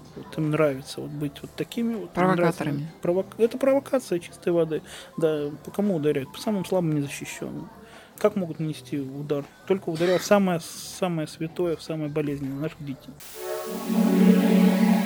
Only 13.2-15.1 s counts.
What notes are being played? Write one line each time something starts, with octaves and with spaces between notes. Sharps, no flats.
F#4 A4 C#5 D#5
F#3 G3 A3 A#3 C#4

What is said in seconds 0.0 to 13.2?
Вот им нравится вот быть вот такими вот. Провокаторами. Провок... Это провокация чистой воды. Да, по кому ударяют? По самым слабым незащищенным. Как могут нанести удар? Только ударяя в самое, самое святое, в самое болезненное наших детей.